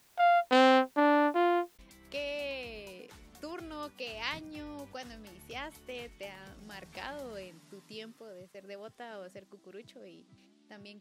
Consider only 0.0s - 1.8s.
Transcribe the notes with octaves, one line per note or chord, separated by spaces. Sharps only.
F5
C4
D4
F4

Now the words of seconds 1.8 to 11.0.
Qué turno, qué año, cuando iniciaste te ha marcado en tu tiempo de ser devota o ser cucurucho y también